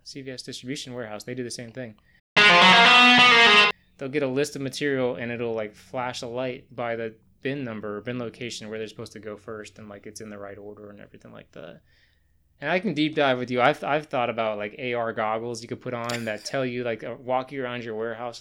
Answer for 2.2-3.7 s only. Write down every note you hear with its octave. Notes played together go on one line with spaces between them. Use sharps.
G#3
F3
F#3
A#3
B3
B3
A#3
G#3